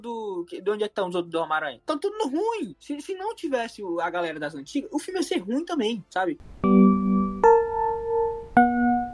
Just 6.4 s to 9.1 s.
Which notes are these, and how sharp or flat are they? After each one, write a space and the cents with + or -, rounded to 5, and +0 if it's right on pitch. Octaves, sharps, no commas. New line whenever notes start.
G3 -20 B3 -10 D6 -20
A#4 -20 A5 +0
B3 -40 F#5 -30